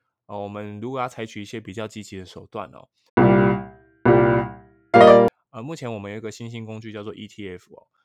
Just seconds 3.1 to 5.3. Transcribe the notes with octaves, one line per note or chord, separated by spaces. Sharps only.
C2 A#2 G3
C2 A#2 G3
A#2 G3 A#3 F5
D#5
D5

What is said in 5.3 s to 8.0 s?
呃，目前我们有一个新兴工具叫做 ETF 哦，